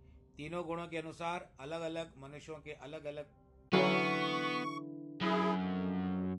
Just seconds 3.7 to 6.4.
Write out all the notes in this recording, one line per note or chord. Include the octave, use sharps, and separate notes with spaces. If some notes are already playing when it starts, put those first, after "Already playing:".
D3 E3 F#3 B3 F5 C#6
F#2 E4 G#4
F2